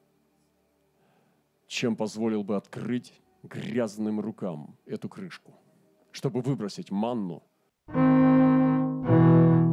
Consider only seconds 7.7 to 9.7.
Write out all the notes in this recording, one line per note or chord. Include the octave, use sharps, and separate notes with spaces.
D#3 C4
B2 E3